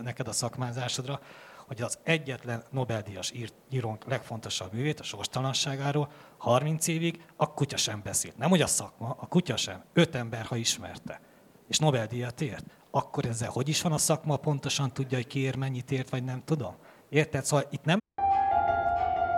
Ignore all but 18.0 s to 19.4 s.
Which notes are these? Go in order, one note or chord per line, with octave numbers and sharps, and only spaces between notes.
G5
G#5
F5
F5
F#5
F5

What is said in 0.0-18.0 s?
neked a szakmázásodra, hogy az egyetlen Nobel-díjas ír- írónk legfontosabb művét, a sorstalanságáról 30 évig a kutya sem beszélt. Nem, hogy a szakma, a kutya sem. Öt ember, ha ismerte. És Nobel-díjat ért. Akkor ezzel hogy is van a szakma, pontosan tudja, hogy ki ér, mennyit ért, vagy nem tudom? Érted? Szóval itt nem